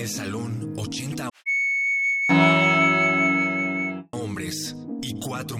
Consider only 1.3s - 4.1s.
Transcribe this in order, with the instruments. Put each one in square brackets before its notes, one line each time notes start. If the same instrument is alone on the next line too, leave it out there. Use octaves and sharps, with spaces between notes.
[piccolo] C#7
[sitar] F#2 E3